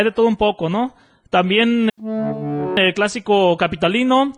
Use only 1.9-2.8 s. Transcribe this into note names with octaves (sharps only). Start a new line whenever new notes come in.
A3
D3
D3
F#3